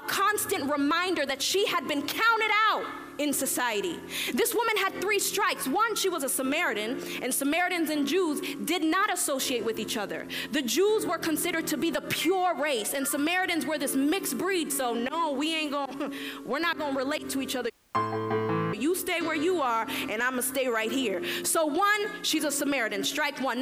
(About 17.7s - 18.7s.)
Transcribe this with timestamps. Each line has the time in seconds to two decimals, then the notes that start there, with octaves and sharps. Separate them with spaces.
17.95 A2 C6
18.12 A2
18.31 A2
18.49 E3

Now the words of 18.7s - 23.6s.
You stay where you are, and I'm going to stay right here. So, one, she's a Samaritan, strike one.